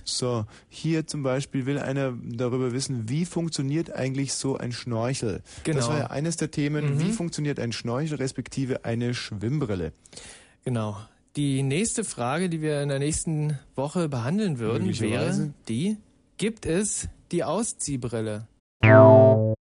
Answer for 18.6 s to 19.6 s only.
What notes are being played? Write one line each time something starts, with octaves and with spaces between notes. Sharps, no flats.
A2 C3